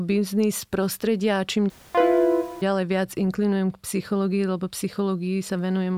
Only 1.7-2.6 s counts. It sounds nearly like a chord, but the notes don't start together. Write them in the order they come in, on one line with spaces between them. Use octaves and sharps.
F4 B4 E4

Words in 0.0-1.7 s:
biznis prostredia a čím